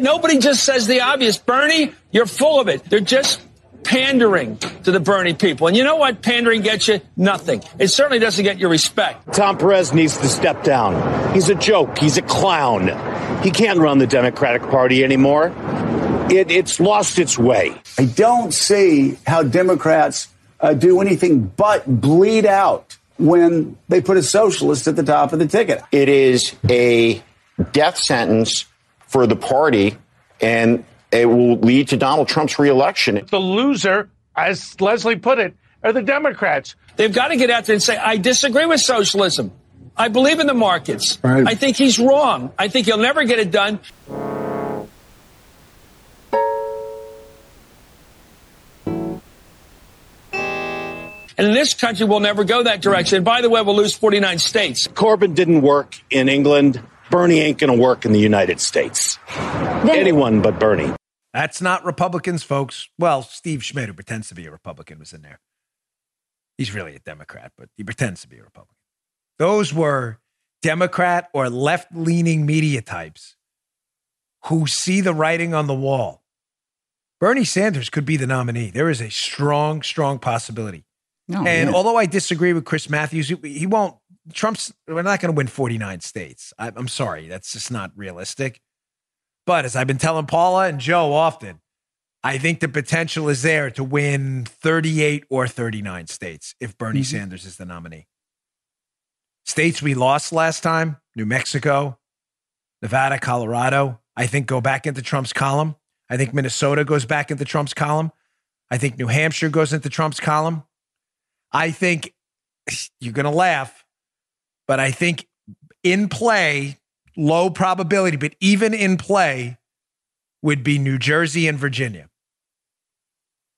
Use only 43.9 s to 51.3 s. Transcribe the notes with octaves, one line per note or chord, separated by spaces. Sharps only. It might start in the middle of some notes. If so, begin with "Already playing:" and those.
G#2 C#3 F3 A3
A4 C#5 A#5
A1 F#3 A3 E4
E2 A2 G#3 A3 G4 E7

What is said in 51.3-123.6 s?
And in this country, we'll never go that direction. And by the way, we'll lose 49 states. Corbyn didn't work in England. Bernie ain't going to work in the United States. Anyone but Bernie. That's not Republicans, folks. Well, Steve Schmidt, who pretends to be a Republican, was in there. He's really a Democrat, but he pretends to be a Republican. Those were Democrat or left leaning media types who see the writing on the wall. Bernie Sanders could be the nominee. There is a strong, strong possibility. No, and yeah. although I disagree with Chris Matthews, he, he won't. Trump's, we're not going to win 49 states. I, I'm sorry. That's just not realistic. But as I've been telling Paula and Joe often, I think the potential is there to win 38 or 39 states if Bernie Mm-hmm. Sanders is the nominee. States we lost last time New Mexico, Nevada, Colorado, I think go back into Trump's column. I think Minnesota goes back into Trump's column. I think New Hampshire goes into Trump's column. I think you're going to laugh, but I think in play, low probability, but even in play, would be New Jersey and Virginia.